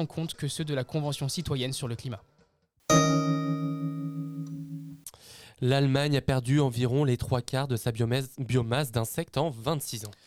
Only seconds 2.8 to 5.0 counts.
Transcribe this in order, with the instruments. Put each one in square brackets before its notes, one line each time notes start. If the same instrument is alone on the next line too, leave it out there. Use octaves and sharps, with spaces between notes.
[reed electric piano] D#3 E3 C#4 [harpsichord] A#4 D#5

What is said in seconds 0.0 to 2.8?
compte que ceux de la Convention citoyenne sur le climat.